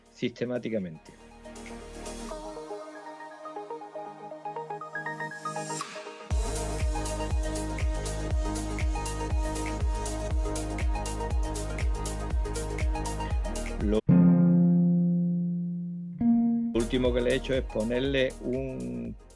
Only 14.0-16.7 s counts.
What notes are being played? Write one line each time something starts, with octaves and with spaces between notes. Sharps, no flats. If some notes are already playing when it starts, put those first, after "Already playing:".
D3 F3 G#3 C4
A#3